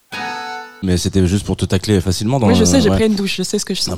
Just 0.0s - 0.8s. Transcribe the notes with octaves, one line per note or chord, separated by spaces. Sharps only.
B3 A4 F#5 G#5 A#5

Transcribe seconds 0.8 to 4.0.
mais c'était juste pour te tacler facilement. Dans oui, je sais, j'ai pris une douche, je sais ce que je sens.